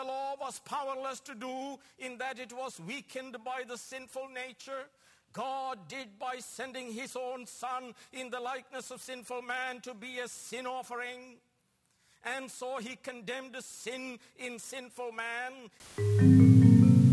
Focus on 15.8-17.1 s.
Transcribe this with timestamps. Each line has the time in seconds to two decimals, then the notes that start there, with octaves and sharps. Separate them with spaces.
15.98 G#2
16.19 D#3 F#3 C4
16.40 A#2
16.62 F#3 A#3
16.83 C3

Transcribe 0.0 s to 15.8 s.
law was powerless to do, in that it was weakened by the sinful nature, God did by sending his own Son in the likeness of sinful man to be a sin offering. And so he condemned sin in sinful man